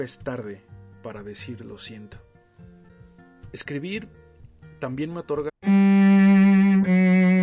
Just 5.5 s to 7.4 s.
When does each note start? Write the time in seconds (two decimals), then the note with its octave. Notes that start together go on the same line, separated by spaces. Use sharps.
5.65 G3
6.85 F#3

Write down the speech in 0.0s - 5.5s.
es tarde para decir lo siento. Escribir también me otorga